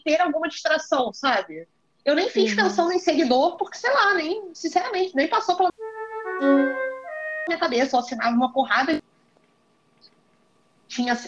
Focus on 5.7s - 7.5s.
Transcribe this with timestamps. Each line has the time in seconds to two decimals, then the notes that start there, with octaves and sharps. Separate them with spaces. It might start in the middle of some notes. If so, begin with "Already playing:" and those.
5.78 A4
5.93 A4
6.08 A4
6.24 F#4
6.41 C#4 F#4
6.56 C5
6.72 C5
7.04 F5
7.08 D#5